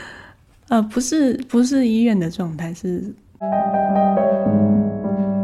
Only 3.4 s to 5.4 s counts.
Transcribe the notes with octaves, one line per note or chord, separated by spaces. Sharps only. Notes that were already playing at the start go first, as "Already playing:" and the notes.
Already playing: G3 E5 G#5
D#5 G5
G3
D#5 G5
G3
D#5 G5
G3 C#5 E5
G#2
G#2
G3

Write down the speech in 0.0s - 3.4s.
呃，不是不是医院的状态，是